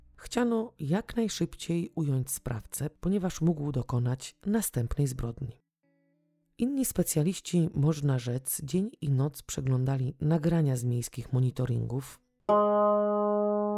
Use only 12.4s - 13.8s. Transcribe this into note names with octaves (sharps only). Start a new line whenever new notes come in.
G#3